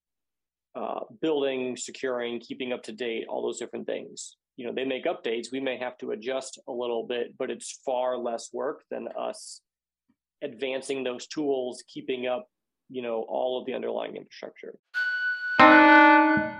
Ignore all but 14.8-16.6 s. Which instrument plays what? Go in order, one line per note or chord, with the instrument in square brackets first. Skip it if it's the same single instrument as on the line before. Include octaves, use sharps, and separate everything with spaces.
[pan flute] F#6
[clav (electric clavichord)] C4 [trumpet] D4 [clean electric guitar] D#4